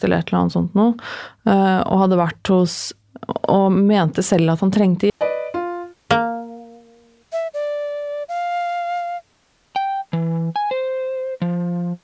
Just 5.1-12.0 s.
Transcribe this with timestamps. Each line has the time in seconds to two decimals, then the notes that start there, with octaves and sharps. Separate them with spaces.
5.21 B4 D5 D#5
5.54 F4
6.11 A#3
7.32 E5
7.54 D5
8.29 F5
9.76 G5
10.13 E3
10.56 G#5
10.71 C5
11.42 F3